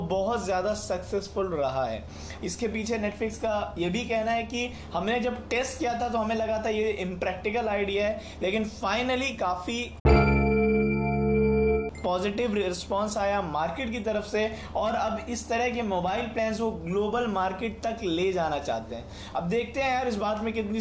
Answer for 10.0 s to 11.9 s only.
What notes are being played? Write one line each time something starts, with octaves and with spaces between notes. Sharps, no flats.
C#2 A4 F5 D7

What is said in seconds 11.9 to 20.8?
पॉजिटिव रिस्पॉन्स आया मार्केट की तरफ़ से और अब इस तरह के मोबाइल प्लान वो ग्लोबल मार्केट तक ले जाना चाहते हैं। अब देखते हैं यार इस बात में कितनी